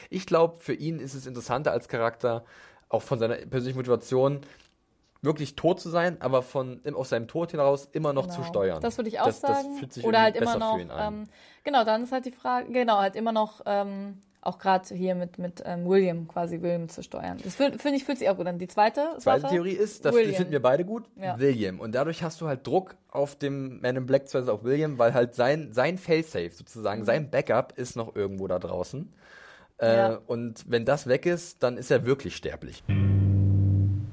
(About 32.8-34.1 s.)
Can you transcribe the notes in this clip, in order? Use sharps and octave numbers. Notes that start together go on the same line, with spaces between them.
G2 B2 D#3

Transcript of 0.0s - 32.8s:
Ich glaube, für ihn ist es interessanter als Charakter, auch von seiner persönlichen Motivation, wirklich tot zu sein, aber von aus seinem Tod heraus immer noch zu Genau. steuern. Das würde ich auch das, sagen. Das fühlt sich Oder halt immer noch, für ihn an. ähm, genau, dann ist halt die Frage, genau, halt immer noch, ähm, auch gerade hier mit, mit ähm, William quasi William zu steuern. Das finde ich, fühlt sich auch gut an. Die zweite, Zweite Sache, Theorie ist, das die finden wir beide gut, Ja. William. Und dadurch hast du halt Druck auf dem Man in Black, beziehungsweise auf William, weil halt sein, sein Failsafe sozusagen, Mhm. sein Backup ist noch irgendwo da draußen. Äh, Ja. Und wenn das weg ist, dann ist er wirklich sterblich.